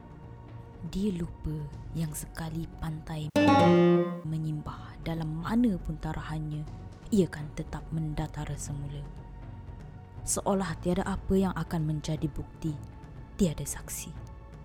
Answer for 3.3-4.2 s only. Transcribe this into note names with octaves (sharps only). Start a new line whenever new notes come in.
D4
C#4
F3